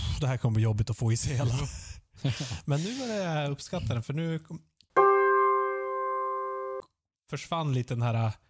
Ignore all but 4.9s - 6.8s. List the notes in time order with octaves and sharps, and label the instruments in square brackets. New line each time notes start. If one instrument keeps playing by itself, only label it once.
[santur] G4 C5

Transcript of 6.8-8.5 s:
försvann lite den här,